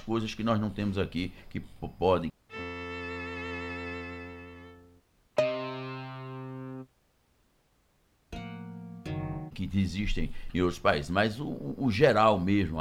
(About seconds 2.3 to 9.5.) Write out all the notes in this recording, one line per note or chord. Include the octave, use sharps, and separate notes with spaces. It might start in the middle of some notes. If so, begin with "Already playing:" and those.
F2 A4
C3 D#5
A2 F3 A#3 F#5
F#1 E2 D#3 F#3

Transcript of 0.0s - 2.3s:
coisas que nós não temos aqui, que podem,